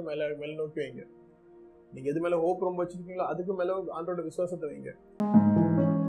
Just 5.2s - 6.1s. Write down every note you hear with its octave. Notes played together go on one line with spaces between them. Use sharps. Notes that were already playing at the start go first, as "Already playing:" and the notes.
Already playing: G#3
G#2
E3
C#4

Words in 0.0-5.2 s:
மேல மேல நோக்கி வைங்க. நீங்க எது மேல ஹோப் ரொம்ப வச்சிருக்கீங்களோ அதுக்கு மேல ஆண்டோட விசுவாசத்தை வைங்க.